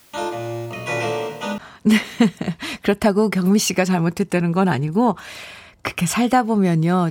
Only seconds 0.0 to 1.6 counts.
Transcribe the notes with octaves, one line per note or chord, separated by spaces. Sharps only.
D4 D#4 F4 A4
A#2
B1 D#5
A#2 D3 C#4 F#4 B4 C#5
D2 A2 D3 A#3 A#4 C5
G#3 B3 D4 D#4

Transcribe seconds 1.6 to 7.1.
네. 그렇다고 경미 씨가 잘못했다는 건 아니고, 그렇게 살다 보면요.